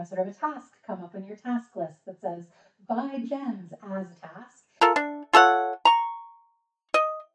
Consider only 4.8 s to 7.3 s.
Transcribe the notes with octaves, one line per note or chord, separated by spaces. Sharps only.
F4 A4 A#4
D4
F4 A4 C#5 F#5
A#5 C#6
D#5